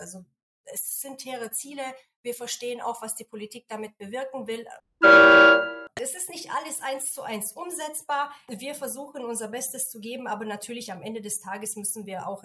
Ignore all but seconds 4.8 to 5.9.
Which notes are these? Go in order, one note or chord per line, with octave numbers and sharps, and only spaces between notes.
A#2 G3 E4 C#5 F6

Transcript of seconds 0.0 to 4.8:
Also es sind hehre Ziele. Wir verstehen auch, was die Politik damit bewirken will.